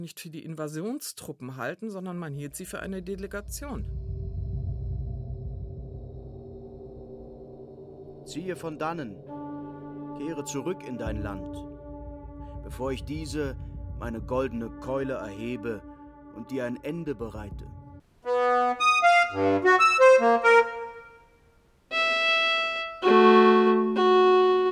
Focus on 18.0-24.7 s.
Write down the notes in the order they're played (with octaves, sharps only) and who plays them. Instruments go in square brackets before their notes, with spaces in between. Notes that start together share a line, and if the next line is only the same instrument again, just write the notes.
[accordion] B3
D#6
F5
G2
F#4
E6
C5
A#3
A#4
[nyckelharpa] E5
A3 F#4
F#4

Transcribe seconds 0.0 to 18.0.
nicht für die Invasionstruppen halten, sondern man hielt sie für eine Delegation. Ziehe von dannen, kehre zurück in dein Land, bevor ich diese, meine goldene Keule erhebe und dir ein Ende bereite.